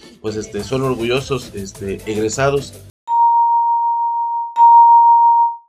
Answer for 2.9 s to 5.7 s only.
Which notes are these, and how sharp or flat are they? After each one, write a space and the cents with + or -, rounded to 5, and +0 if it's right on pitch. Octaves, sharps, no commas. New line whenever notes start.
A#5 +5
A#5 +5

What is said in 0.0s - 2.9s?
pues este, son orgullosos este, egresados